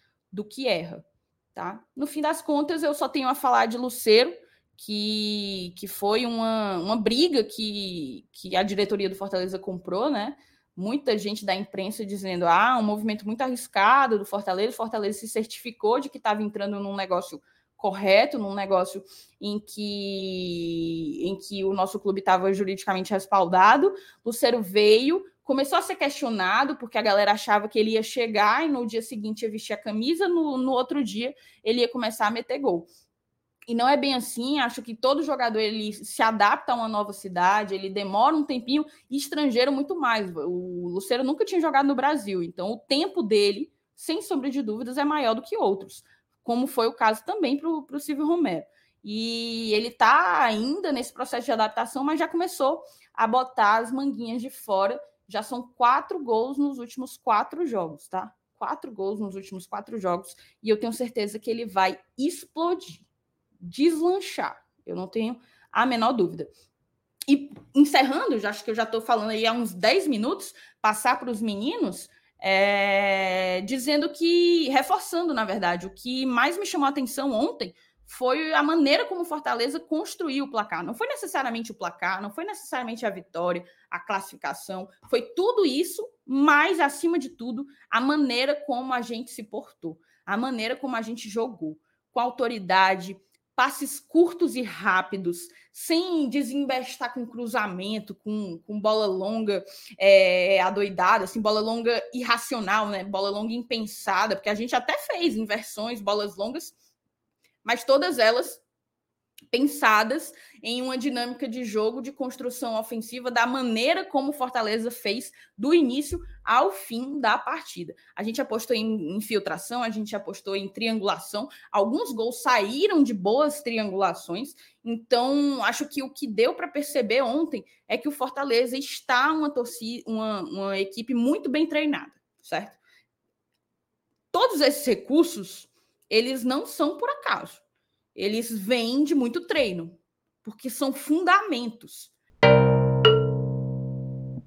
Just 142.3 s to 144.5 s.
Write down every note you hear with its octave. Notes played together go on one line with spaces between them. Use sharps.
C2 A#4 D5 G5
A4